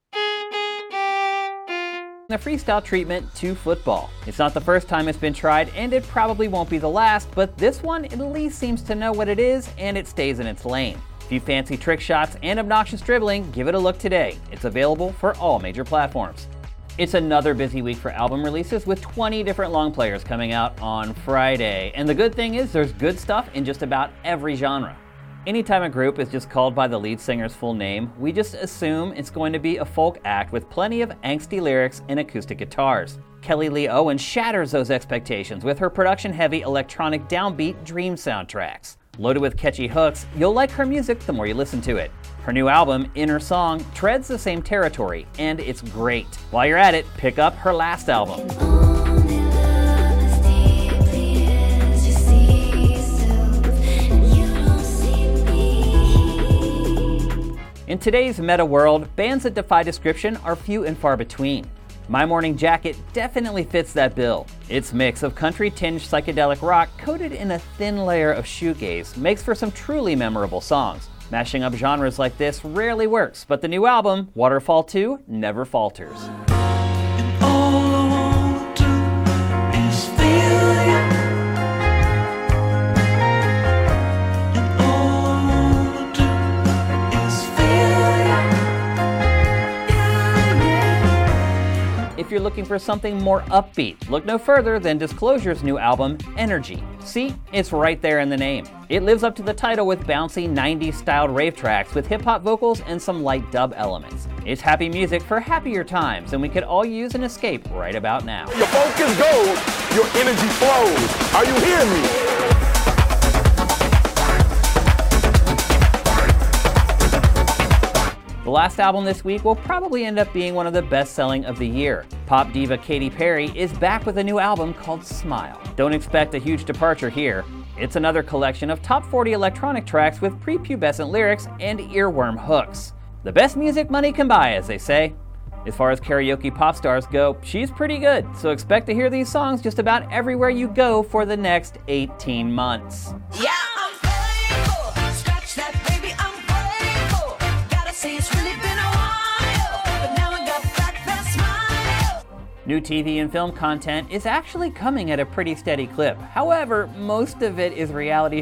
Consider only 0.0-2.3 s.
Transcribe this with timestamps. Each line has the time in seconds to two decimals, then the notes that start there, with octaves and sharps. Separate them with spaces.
0.14 G#4
0.52 G#4
0.91 G4
1.68 F4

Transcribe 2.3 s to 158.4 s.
the freestyle treatment to football. It's not the first time it's been tried, and it probably won't be the last, but this one at least seems to know what it is and it stays in its lane. You fancy trick shots and obnoxious dribbling, give it a look today. It's available for all major platforms. It's another busy week for album releases with 20 different long players coming out on Friday. And the good thing is, there's good stuff in just about every genre. Anytime a group is just called by the lead singer's full name, we just assume it's going to be a folk act with plenty of angsty lyrics and acoustic guitars. Kelly Lee Owen shatters those expectations with her production heavy electronic downbeat dream soundtracks. Loaded with catchy hooks, you'll like her music the more you listen to it. Her new album, Inner Song, treads the same territory, and it's great. While you're at it, pick up her last album. In today's meta world, bands that defy description are few and far between. My Morning Jacket definitely fits that bill. Its mix of country tinged psychedelic rock coated in a thin layer of shoegaze makes for some truly memorable songs. Mashing up genres like this rarely works, but the new album, Waterfall 2, never falters. If you're looking for something more upbeat, look no further than Disclosure's new album, Energy. See, it's right there in the name. It lives up to the title with bouncy 90s styled rave tracks with hip hop vocals and some light dub elements. It's happy music for happier times, and we could all use an escape right about now. Your focus goes, your energy flows. Are you hearing me? The last album this week will probably end up being one of the best selling of the year. Pop diva Katy Perry is back with a new album called Smile. Don't expect a huge departure here. It's another collection of top 40 electronic tracks with prepubescent lyrics and earworm hooks. The best music money can buy, as they say. As far as karaoke pop stars go, she's pretty good, so expect to hear these songs just about everywhere you go for the next 18 months. Yeah! New TV and film content is actually coming at a pretty steady clip. However, most of it is reality